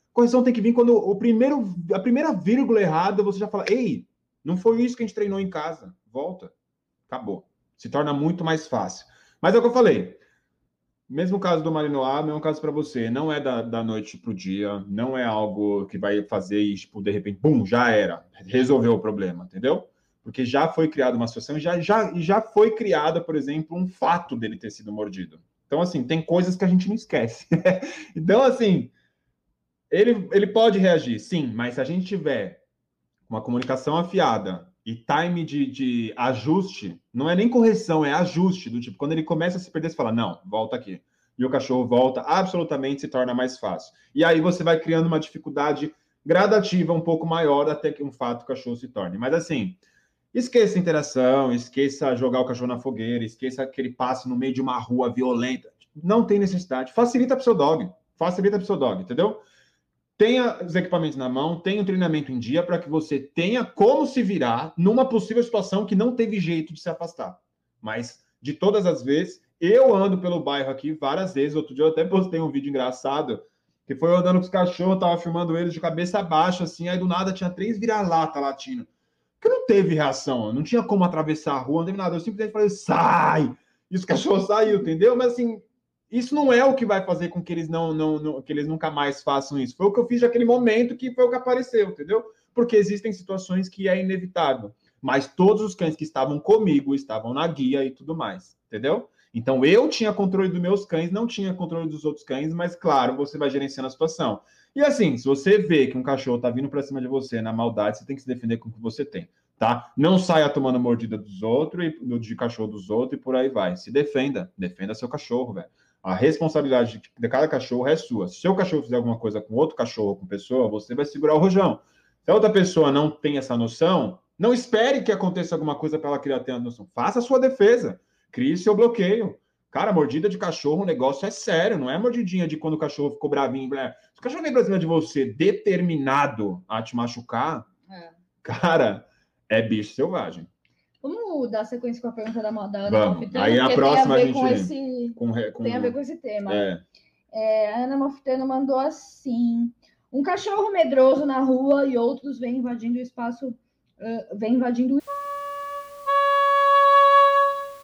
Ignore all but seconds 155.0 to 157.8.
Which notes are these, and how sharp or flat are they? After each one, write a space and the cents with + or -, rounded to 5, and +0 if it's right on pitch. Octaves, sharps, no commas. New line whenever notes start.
C#5 +45
C#5 +20